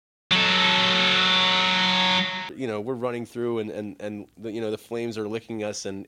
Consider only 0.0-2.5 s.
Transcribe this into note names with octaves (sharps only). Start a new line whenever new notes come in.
F#3 A4